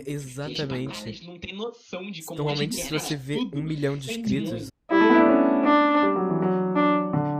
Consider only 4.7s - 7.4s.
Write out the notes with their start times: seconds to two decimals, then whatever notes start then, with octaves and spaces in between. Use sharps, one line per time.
4.91 G3 E4
5.00 A3
5.10 B3
5.14 E4
5.19 D4
5.28 C#4
5.65 D4
6.03 G3
6.16 F#3
6.29 E3
6.42 F#3
6.76 D4
7.13 D3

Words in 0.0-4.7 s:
É, exatamente. não tem noção de como Normalmente, na se você vê tudo, um milhão de inscritos,